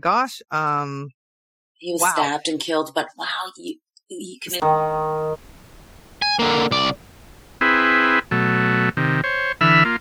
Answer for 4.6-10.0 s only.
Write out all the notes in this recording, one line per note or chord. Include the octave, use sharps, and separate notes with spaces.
D#3
G#5
D3 A#3
C2 D5
C4 E4 G#4 B4
B2 F#3 A3
C3 D#3
C5 C#5
D3 E3 E5 B5 E6 F6
A#3 F4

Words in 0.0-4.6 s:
gosh. Um, he was wow. stabbed and killed, but wow, you, you committed